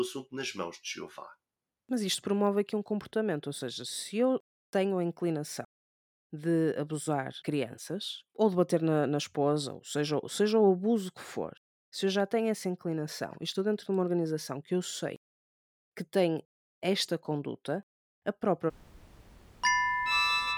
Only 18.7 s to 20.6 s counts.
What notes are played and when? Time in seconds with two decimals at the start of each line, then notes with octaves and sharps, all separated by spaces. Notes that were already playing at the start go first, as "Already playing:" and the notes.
19.64 B5 A6 C7
20.06 D6 E6